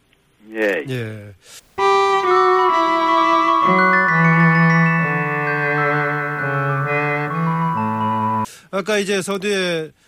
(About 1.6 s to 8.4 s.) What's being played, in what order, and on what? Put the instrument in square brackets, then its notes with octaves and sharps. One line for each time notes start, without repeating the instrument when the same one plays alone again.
[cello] G4 [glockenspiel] B5
[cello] F#4 [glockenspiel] D6
[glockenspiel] E6
D6
C#6
B5
[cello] E4
[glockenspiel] B5
C#6
D6
D6
C#6
[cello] F#3 [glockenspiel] C#6
[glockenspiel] F#6
A6
[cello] E3 [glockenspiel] B6
[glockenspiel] C#7
A6
A6
B6
E7
[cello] D3
[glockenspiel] G6
G6
E6
F#6
[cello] C#3 [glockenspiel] F#6
[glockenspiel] E6
D6
[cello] D3
[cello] E3 [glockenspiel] C#6
[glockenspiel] B5
B5
[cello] A2 [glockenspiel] A5
[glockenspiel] B5
B5